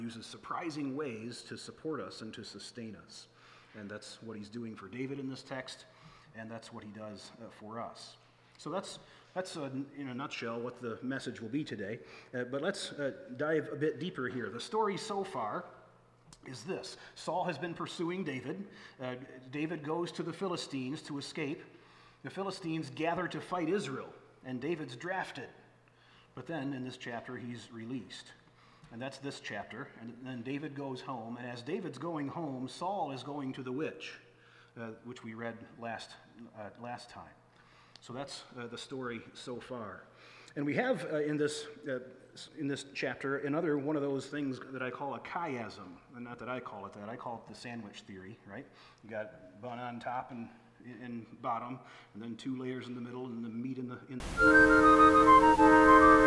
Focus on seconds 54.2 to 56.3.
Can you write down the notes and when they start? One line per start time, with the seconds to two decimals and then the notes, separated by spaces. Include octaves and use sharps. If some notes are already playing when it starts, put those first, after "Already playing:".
54.38 D#4 A4 C5 F6
54.53 G6
54.68 F6
54.83 D#6
54.97 D#6
55.12 D#6
55.27 C6
55.42 A#5
55.57 D#4 A4 C5 A5
55.72 A#5
55.86 C6
56.01 D6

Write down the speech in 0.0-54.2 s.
uses surprising ways to support us and to sustain us. And that's what he's doing for David in this text, and that's what he does uh, for us. So that's, that's uh, in a nutshell what the message will be today. Uh, but let's uh, dive a bit deeper here. The story so far is this Saul has been pursuing David. David goes to the Philistines to escape. The Philistines gather to fight Israel, and David's drafted. But then in this chapter, he's released. And that's this chapter. And then David goes home. And as David's going home, Saul is going to the witch, uh, which we read last, uh, last time. So that's uh, the story so far. And we have uh, in, this, uh, in this chapter another one of those things that I call a chiasm. And not that I call it that, I call it the sandwich theory, right? You got bun on top and in bottom, and then two layers in the middle, and the meat in the, in